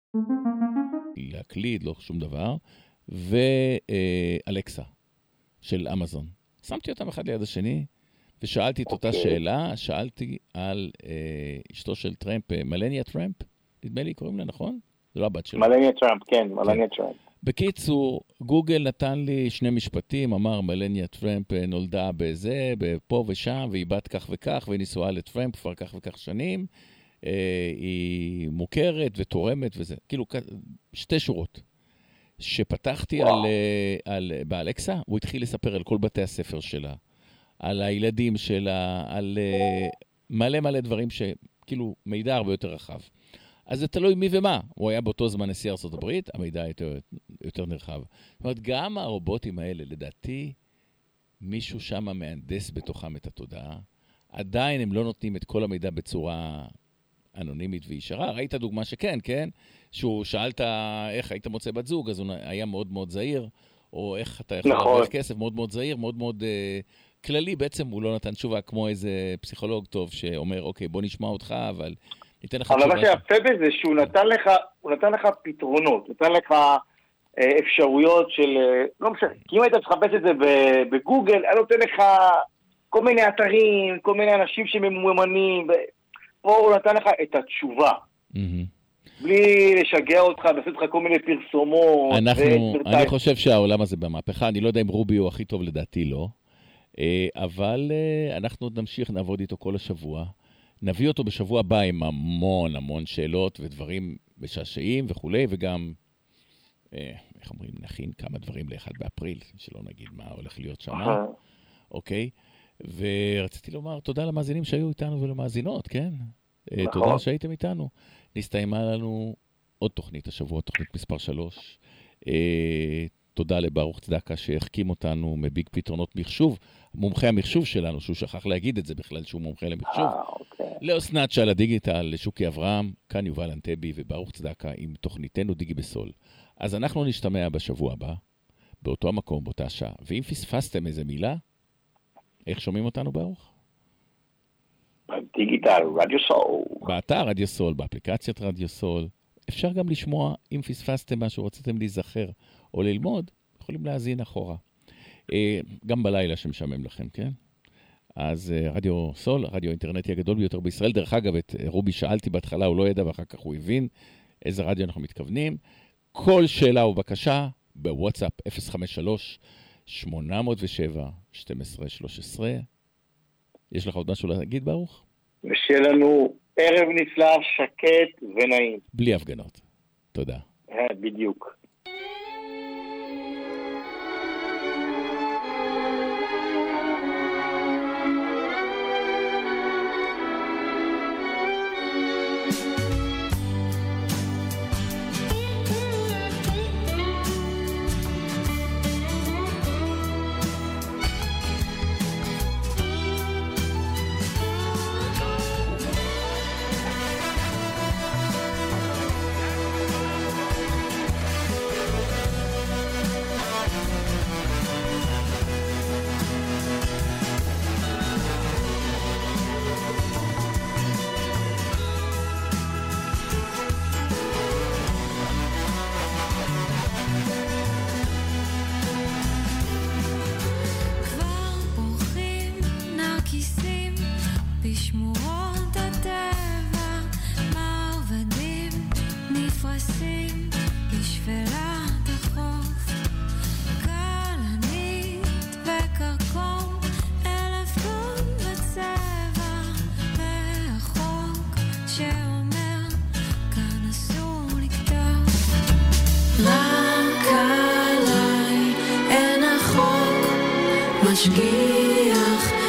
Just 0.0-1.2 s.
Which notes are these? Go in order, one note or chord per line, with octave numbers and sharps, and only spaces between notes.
A3
C4
A#3
A#3
C#4
D#4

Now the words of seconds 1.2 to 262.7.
להקליד, לא שום דבר, ואלקסה של אמזון. שמתי אותם אחד ליד השני, ושאלתי את אותה אוקיי. שאלה, שאלתי על אה, אשתו של טראמפ, אה, מלניה טראמפ, נדמה לי קוראים לה, נכון? זה לא הבת שלו. מלניה טראמפ, כן, מלניה טראמפ. בקיצור, גוגל נתן לי שני משפטים, אמר מלניה טראמפ אה, נולדה בזה, פה ושם, והיא בת כך וכך, והיא נשואה לטראמפ כבר כך וכך שנים. אה, היא מוכרת ותורמת וזה, כאילו שתי שורות. שפתחתי על, אה, על, באלקסה, הוא התחיל לספר על כל בתי הספר שלה, על הילדים שלה, על אה, מלא מלא דברים שכאילו מידע הרבה יותר רחב. אז זה תלוי מי ומה. הוא היה באותו זמן נשיא הברית, המידע יותר, יותר נרחב. זאת אומרת, גם הרובוטים האלה, לדעתי, מישהו שם מהנדס בתוכם את התודעה. עדיין הם לא נותנים את כל המידע בצורה אנונימית וישרה. ראית דוגמה שכן, כן? שהוא שאלת איך היית מוצא בת זוג, אז הוא היה מאוד מאוד זהיר, או איך אתה יכול נכון. להרוויח כסף, מאוד מאוד זהיר, מאוד מאוד אה, כללי. בעצם הוא לא נתן תשובה כמו איזה פסיכולוג טוב שאומר, אוקיי, בוא נשמע אותך, אבל ניתן לך אבל תשובה. מה שיפה בזה שהוא נתן לך, הוא נתן לך פתרונות, נתן לך אה, אפשרויות של, אה, לא משנה, כי אם היית מחפש את זה בגוגל, היה נותן לך כל מיני אתרים, כל מיני אנשים שממומנים, פה הוא נתן לך את התשובה. בלי לשגע אותך ולעשות לך כל מיני פרסומות. אנחנו, וסרטיים. אני חושב שהעולם הזה במהפכה, אני לא יודע אם רובי הוא הכי טוב, לדעתי לא, אה, אבל אה, אנחנו עוד נמשיך, נעבוד איתו כל השבוע. נביא אותו בשבוע הבא עם המון המון שאלות ודברים משעשעים וכולי, וגם, אה, איך אומרים, נכין כמה דברים ל-1 באפריל, שלא נגיד מה הולך להיות שם. אוקיי? ורציתי לומר תודה למאזינים שהיו איתנו ולמאזינות, כן? אה, נכון. תודה שהייתם איתנו. נסתיימה לנו עוד תוכנית השבוע, תוכנית מספר 3. אה, תודה לברוך צדקה שהחכים אותנו מביג פתרונות מחשוב, מומחה המחשוב שלנו, שהוא שכח להגיד את זה בכלל, שהוא מומחה למחשוב. אה, אוקיי. לאסנת שעל הדיגיטל, לשוקי אברהם, כאן יובל אנטבי וברוך צדקה עם תוכניתנו דיגי בסול. אז אנחנו נשתמע בשבוע הבא, באותו המקום, באותה שעה. ואם פספסתם איזה מילה, איך שומעים אותנו ברוך? דיגיטל, רדיו סול. באתר רדיו סול, באפליקציית רדיו סול. אפשר גם לשמוע, אם פספסתם משהו, רציתם להיזכר או ללמוד, יכולים להאזין אחורה. אה, גם בלילה שמשעמם לכם, כן? אז אה, רדיו סול, הרדיו האינטרנטי הגדול ביותר בישראל. דרך אגב, את אה, רובי שאלתי בהתחלה, הוא לא ידע ואחר כך הוא הבין איזה רדיו אנחנו מתכוונים. כל שאלה או בקשה בוואטסאפ 053-807-1213. יש לך עוד משהו להגיד, ברוך? ושיהיה לנו ערב נפלא, שקט ונעים. בלי הפגנות. תודה. אה, בדיוק. תשגיח